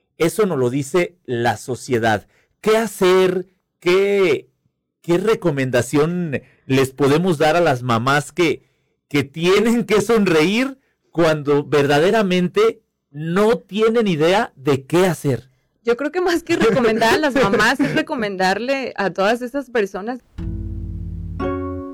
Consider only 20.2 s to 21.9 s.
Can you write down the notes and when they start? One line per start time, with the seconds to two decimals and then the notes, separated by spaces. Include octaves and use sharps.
20.38 G#1 F2 E3
21.40 C#4 F#4 C#5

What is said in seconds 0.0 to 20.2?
Eso nos lo dice la sociedad. ¿Qué hacer? ¿Qué, qué recomendación les podemos dar a las mamás que, que tienen que sonreír cuando verdaderamente no tienen idea de qué hacer? Yo creo que más que recomendar a las mamás es recomendarle a todas esas personas